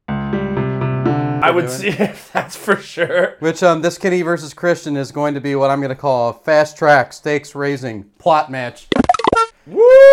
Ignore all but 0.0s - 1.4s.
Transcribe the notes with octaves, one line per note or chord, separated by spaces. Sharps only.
C#2
G3
C3
C3
D3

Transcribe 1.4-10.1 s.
I would doing. see if that's for sure. Which um, this Kenny versus Christian is going to be what I'm going to call a fast track stakes raising plot match. Woo!